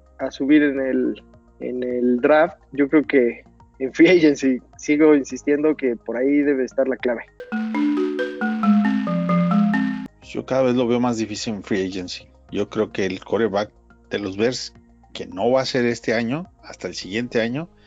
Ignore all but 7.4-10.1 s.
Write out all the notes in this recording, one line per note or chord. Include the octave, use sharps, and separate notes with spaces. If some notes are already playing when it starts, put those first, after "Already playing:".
Already playing: B4
A3
D4
F#4
B4
A3
G#3
C4
F3
F3
G#3
C4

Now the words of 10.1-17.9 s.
Yo cada vez lo veo más difícil en free agency. Yo creo que el coreback de los Bears, que no va a ser este año, hasta el siguiente año,